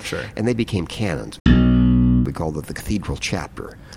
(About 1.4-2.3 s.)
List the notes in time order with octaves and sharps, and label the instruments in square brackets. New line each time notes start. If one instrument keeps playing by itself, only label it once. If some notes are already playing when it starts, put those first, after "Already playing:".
[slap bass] B1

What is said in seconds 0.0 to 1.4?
Sure. And they became canons.